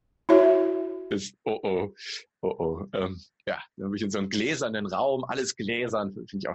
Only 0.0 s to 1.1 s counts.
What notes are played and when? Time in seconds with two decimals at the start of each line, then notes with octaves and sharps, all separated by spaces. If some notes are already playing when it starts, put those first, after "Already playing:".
0.29 E4 F#4 C#5 E5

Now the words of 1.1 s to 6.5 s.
Das, oh oh, oh oh. Ähm, ja, dann bin ich in so einem gläsernen Raum, alles gläsern, finde ich auch